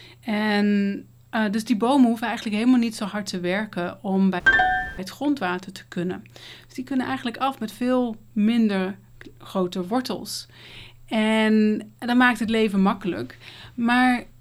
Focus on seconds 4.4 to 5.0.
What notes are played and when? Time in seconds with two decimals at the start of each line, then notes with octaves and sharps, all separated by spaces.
4.46 G6
4.53 A6
4.59 F#5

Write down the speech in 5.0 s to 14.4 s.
het grondwater te kunnen. Dus die kunnen eigenlijk af met veel minder grote wortels. En, dat maakt het leven makkelijk. Maar